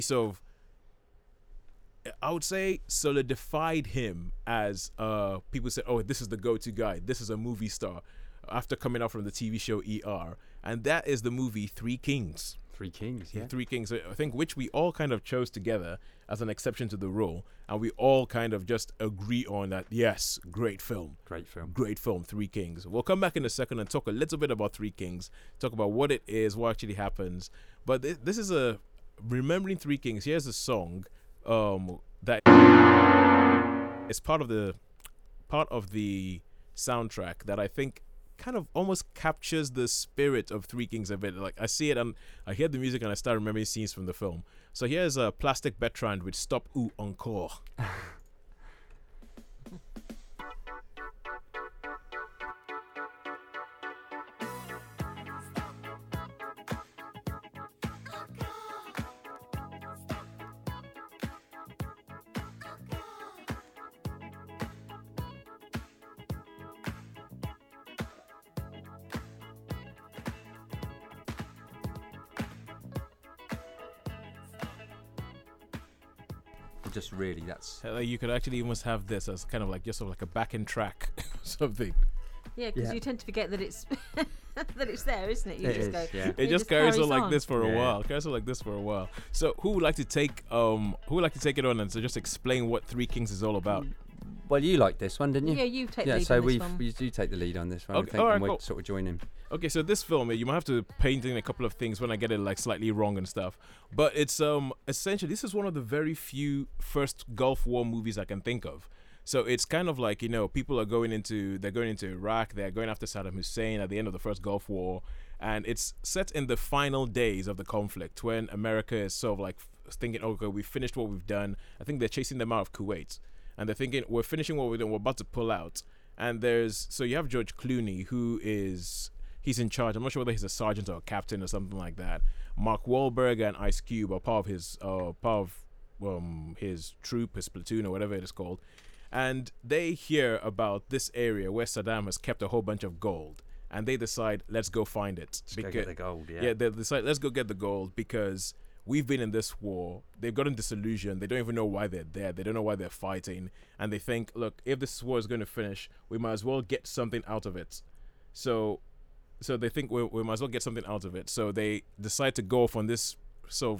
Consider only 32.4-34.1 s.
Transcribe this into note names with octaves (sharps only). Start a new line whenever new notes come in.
F#2 A#2 B3 C#4 D4 F4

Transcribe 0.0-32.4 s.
sort of I would say solidified him as uh people said, Oh, this is the go to guy, this is a movie star after coming out from the TV show ER. And that is the movie Three Kings. Three Kings, yeah. Three Kings, I think, which we all kind of chose together as an exception to the rule, and we all kind of just agree on that. Yes, great film, Great film. great film, Three Kings. We'll come back in a second and talk a little bit about Three Kings, talk about what it is, what actually happens. But thi- this is a remembering Three Kings. Here's a song um, that